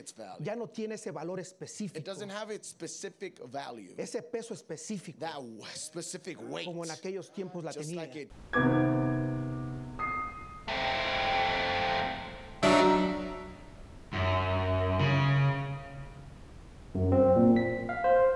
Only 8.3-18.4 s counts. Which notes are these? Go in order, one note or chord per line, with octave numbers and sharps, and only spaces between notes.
C3 D#3 B3 D6 G#6
D#6 C7
A3 C4
D#3 F#3 D4 D#4 E5
F#2
C#3
F#2
C4
A#2
B6
F5
C5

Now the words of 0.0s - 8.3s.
its value. Ya no tiene ese valor It específico. doesn't have its specific value. Ese peso específico. That specific weight, Como en aquellos tiempos la just tenía. like it